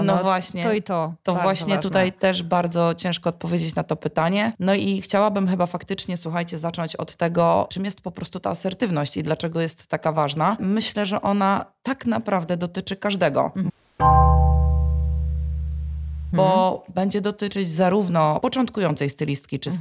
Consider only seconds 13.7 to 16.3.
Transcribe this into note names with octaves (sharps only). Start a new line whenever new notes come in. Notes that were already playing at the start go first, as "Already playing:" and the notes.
D2 B2 D#3 G5 A5 C6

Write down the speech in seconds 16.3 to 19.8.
bo będzie dotyczyć zarówno początkującej stylistki czy mhm.